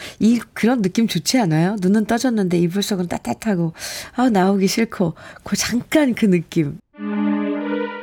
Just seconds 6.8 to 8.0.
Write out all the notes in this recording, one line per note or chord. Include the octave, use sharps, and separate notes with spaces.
G#3 D4
A#4 B4